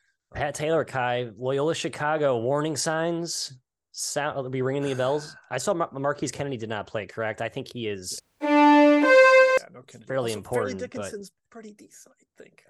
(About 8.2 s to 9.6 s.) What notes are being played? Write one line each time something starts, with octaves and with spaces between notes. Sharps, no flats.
D4
C5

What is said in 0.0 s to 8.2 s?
Pat Taylor, Ky, Loyola Chicago, warning signs. Sound be ringing the bells. I saw Mar- Marquise Kennedy did not play. Correct. I think he is.